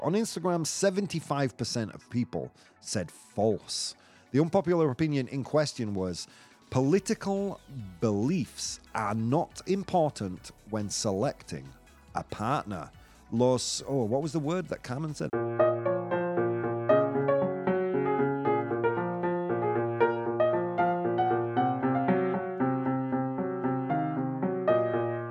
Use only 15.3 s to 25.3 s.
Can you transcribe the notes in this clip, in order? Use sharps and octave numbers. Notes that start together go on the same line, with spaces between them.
A#2
A#2 D#5
F3 C#5
F3 C5
A#2
A#2
C#3 D#5
C#3
C#5
F#3
F#3
C#3
G#4
C#3
A#2 G#4
A#2
A#4
F3
F3
A#2
G#4
A#2
A#2 A#4
A#2
D#5
F3
F3 F5
A#2
F#5
A#2
C3 F#5
C3
F5
F#3
F#3
C3
C3
C3
F#3
C3
D#3 F5
C3
F#3
A#2 D#5
A#2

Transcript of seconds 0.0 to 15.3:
On Instagram, 75% of people said false. The unpopular opinion in question was political beliefs are not important when selecting a partner. Los, oh, what was the word that Carmen said?